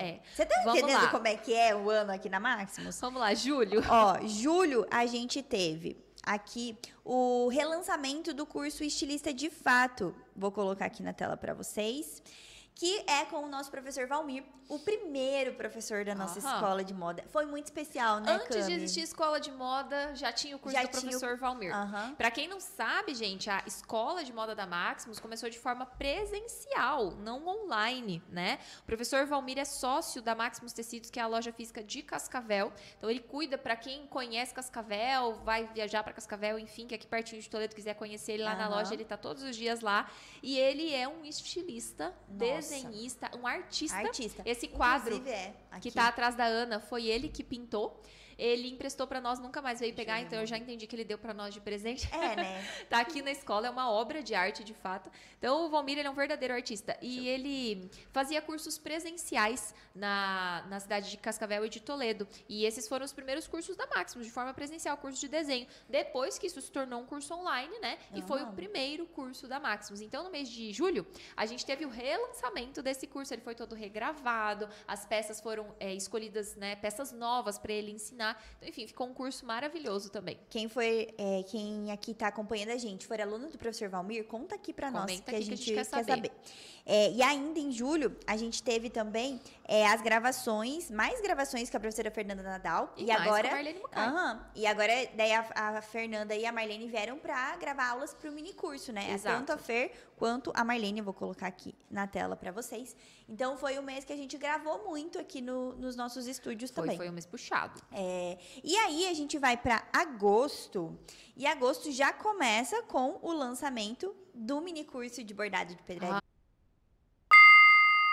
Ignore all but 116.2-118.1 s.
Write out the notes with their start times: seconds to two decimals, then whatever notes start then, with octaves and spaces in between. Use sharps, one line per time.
117.31 D#6 C7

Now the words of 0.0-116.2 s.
É. Você tá Vamos entendendo lá. como é que é o ano aqui na Maximus? Vamos lá, Júlio. Ó, julho a gente teve aqui o relançamento do curso Estilista de Fato. Vou colocar aqui na tela para vocês. Que é com o nosso professor Valmir, o primeiro professor da nossa Aham. escola de moda. Foi muito especial, né, Antes de Cami? existir escola de moda, já tinha o curso Já do tinha o- professor Valmir. Aham. Pra quem não sabe, gente, a escola de moda da Maximus começou de forma presencial, não online, né? O professor Valmir é sócio da Maximus Tecidos, que é a loja física de Cascavel. Então ele cuida pra quem conhece Cascavel, vai viajar pra Cascavel, enfim, que é aqui pertinho de Toledo quiser conhecer ele lá na Aham. loja, ele tá todos os dias lá. E ele é um estilista, Nossa. Desenhista, um artista. Artista. Esse quadro é, que aqui. tá atrás da Ana foi ele que pintou. Ele emprestou pra nós, nunca mais veio pegar, então eu já entendi que ele deu pra nós de presente. É, né? tá aqui na escola, é uma obra de arte, de fato. Então, o Valmir ele é um verdadeiro artista. E ele fazia cursos presenciais na, na cidade de Cascavel e de Toledo. E esses foram os primeiros cursos da Maximus, de forma presencial, curso de desenho. Depois que isso se tornou um curso online, né? E foi o primeiro curso da Maximus. Então, no mês de julho, a gente teve o relançamento desse curso. Ele foi todo regravado, as peças foram é, escolhidas, né? Peças novas para ele ensinar. Então, enfim, ficou um curso maravilhoso também. Quem foi, é, quem aqui tá acompanhando a gente, for aluno do professor Valmir, conta aqui pra nós que a aqui gente, quer saber. saber. É, e ainda em julho, a gente teve também é, as gravações, mais gravações com a professora Fernanda Nadal. E E, agora. com a Marlene Mucay. Aham. e agora, daí a, a Fernanda e a Marlene vieram pra gravar aulas pro mini curso, né? Exato. Tanto a Fer quanto a Marlene, eu vou colocar aqui na tela pra vocês. Então foi um mês que a gente gravou muito aqui no- nos nossos estúdios Foi, também. foi um mês puxado. É, e aí a gente vai para agosto. E agosto já começa com o lançamento do mini curso de bordado de pedrarias.